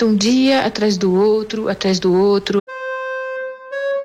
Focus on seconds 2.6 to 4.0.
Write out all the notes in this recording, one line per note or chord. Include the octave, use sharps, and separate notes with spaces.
C5
C#5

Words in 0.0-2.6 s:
um dia atrás do outro, atrás do outro,